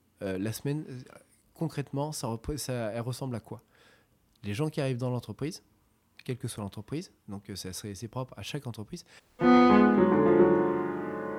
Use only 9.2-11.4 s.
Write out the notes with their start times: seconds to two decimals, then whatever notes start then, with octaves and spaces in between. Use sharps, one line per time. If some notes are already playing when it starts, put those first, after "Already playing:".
9.41 F3 B3
9.70 G#3
9.98 F#3
10.12 D3
10.26 F3
10.39 F#3